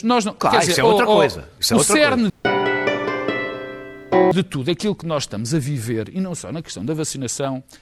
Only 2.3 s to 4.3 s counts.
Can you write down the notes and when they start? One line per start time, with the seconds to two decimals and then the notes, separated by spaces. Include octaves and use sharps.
2.45 C3 G3 D4 F#5
2.66 E5
2.87 D5
3.07 C5
3.28 E5
4.12 F#3 C4 E4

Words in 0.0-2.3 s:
Nós não, Claro, quer dizer, isso é outra coisa. Isso é o outra cerne coisa.